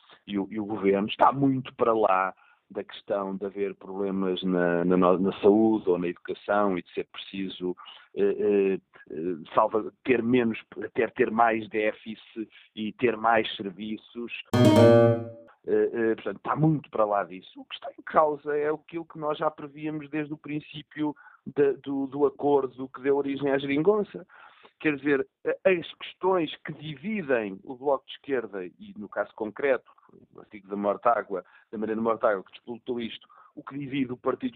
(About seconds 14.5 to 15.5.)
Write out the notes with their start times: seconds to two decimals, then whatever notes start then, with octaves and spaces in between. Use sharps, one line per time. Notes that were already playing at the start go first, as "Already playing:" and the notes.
14.53 B2
14.65 D#4
14.76 A#2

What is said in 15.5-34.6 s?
eh, eh, portanto, está muito para lá disso. O que está em causa é aquilo que nós já prevíamos desde o princípio de, do, do acordo que deu origem à geringonça. Quer dizer, as questões que dividem o Bloco de Esquerda, e no caso concreto, o artigo da Mortágua, da Mariana Mortágua, que disputou isto, o que divide o Partido